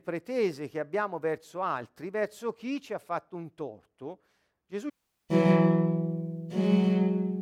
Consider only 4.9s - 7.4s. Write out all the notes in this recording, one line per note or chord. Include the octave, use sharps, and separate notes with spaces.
E3 F#3
F#3 G#3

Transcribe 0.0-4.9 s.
pretese che abbiamo verso altri, verso chi ci ha fatto un torto. Gesù